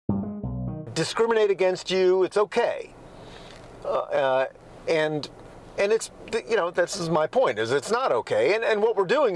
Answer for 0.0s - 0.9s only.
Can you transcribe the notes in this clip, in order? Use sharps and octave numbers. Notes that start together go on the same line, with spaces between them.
G2
G#3
B1
D#3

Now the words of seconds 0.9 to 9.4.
discriminate against you. It's okay. Uh, uh, and and it's you know this is my point is it's not okay. And and what we're doing